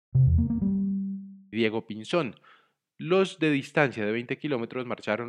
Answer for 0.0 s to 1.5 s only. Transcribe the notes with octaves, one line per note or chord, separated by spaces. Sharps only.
C3
E2
A#3
A#3
G3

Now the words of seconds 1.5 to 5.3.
Diego Pinzón. Los de distancia de 20 kilómetros marcharon